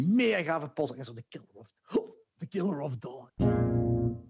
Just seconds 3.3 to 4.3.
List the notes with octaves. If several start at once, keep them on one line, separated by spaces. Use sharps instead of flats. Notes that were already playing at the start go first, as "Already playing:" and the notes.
B1 F2 A#2 G#3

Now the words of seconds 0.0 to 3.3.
Mega gave poster. En zo, The Killer of, the killer of Dawn.